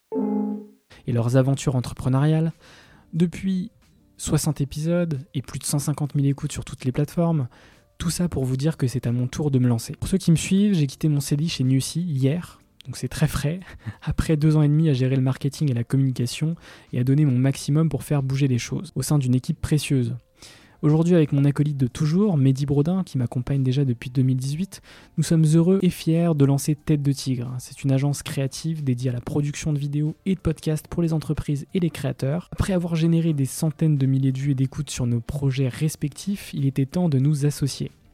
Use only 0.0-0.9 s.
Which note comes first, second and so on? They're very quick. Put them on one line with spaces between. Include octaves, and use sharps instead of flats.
A4 C4 G#3 G#4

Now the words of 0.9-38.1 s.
et leurs aventures entrepreneuriales. Depuis 60 épisodes et plus de 150 000 écoutes sur toutes les plateformes, tout ça pour vous dire que c'est à mon tour de me lancer. Pour ceux qui me suivent, j'ai quitté mon CDI chez Newsy hier, donc c'est très frais, après deux ans et demi à gérer le marketing et la communication et à donner mon maximum pour faire bouger les choses, au sein d'une équipe précieuse. Aujourd'hui, avec mon acolyte de toujours, Mehdi Brodin, qui m'accompagne déjà depuis 2018, nous sommes heureux et fiers de lancer Tête de Tigre. C'est une agence créative dédiée à la production de vidéos et de podcasts pour les entreprises et les créateurs. Après avoir généré des centaines de milliers de vues et d'écoutes sur nos projets respectifs, il était temps de nous associer